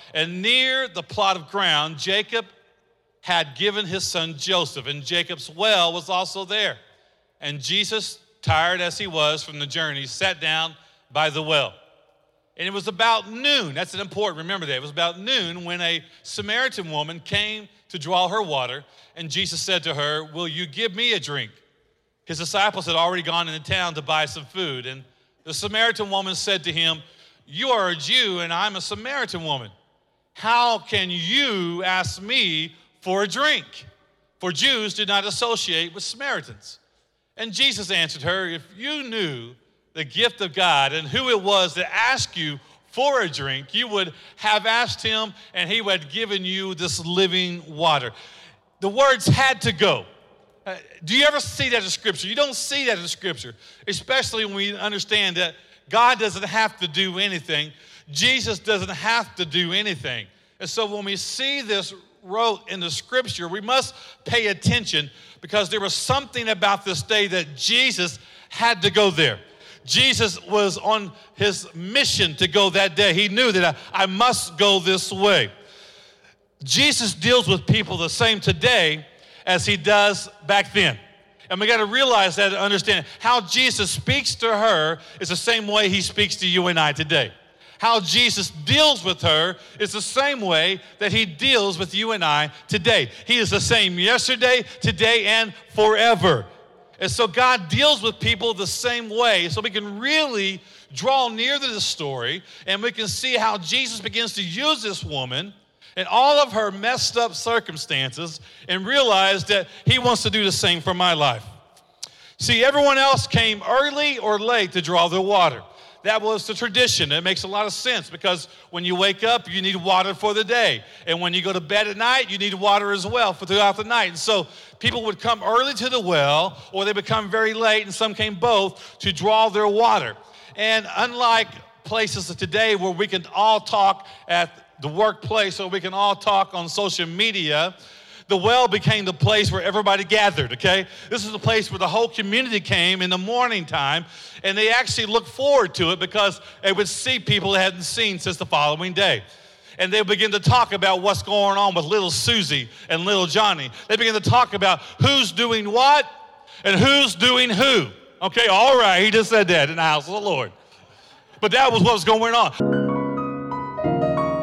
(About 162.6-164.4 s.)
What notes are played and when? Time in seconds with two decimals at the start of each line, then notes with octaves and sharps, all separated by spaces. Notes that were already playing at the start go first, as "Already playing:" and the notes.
Already playing: C#3 G#3 B3 F4 F6
162.72 F#6
162.89 C#6
162.96 B5
163.17 D#6
163.51 B5
163.77 D#5
163.84 D#2 C#3 F3 A#3 F5
164.02 D#5
164.17 C#6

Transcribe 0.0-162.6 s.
And near the plot of ground, Jacob had given his son Joseph, and Jacob's well was also there. And Jesus, tired as he was from the journey, sat down by the well. And it was about noon. That's an important, remember that. It was about noon when a Samaritan woman came to draw her water. And Jesus said to her, Will you give me a drink? His disciples had already gone into town to buy some food. And the Samaritan woman said to him, You are a Jew, and I'm a Samaritan woman. How can you ask me for a drink? For Jews did not associate with Samaritans. And Jesus answered her, If you knew the gift of God and who it was that asked you for a drink, you would have asked him and he would have given you this living water. The words had to go. Uh, do you ever see that in Scripture? You don't see that in Scripture, especially when we understand that God doesn't have to do anything, Jesus doesn't have to do anything. And so when we see this wrote in the Scripture, we must pay attention because there was something about this day that Jesus had to go there. Jesus was on his mission to go that day. He knew that I, I must go this way. Jesus deals with people the same today as he does back then. And we got to realize that and understand how Jesus speaks to her is the same way he speaks to you and I today. How Jesus deals with her is the same way that he deals with you and I today. He is the same yesterday, today, and forever. And so God deals with people the same way. So we can really draw near to the story and we can see how Jesus begins to use this woman and all of her messed up circumstances and realize that he wants to do the same for my life. See, everyone else came early or late to draw their water. That was the tradition. It makes a lot of sense because when you wake up, you need water for the day. And when you go to bed at night, you need water as well for throughout the night. And so people would come early to the well or they would come very late, and some came both to draw their water. And unlike places today where we can all talk at the workplace or we can all talk on social media, the well became the place where everybody gathered, okay? This is the place where the whole community came in the morning time, and they actually looked forward to it because they would see people they hadn't seen since the following day. And they begin to talk about what's going on with little Susie and little Johnny. They begin to talk about who's doing what and who's doing who. Okay, all right, he just said that in the house of the Lord. But that was what was going on.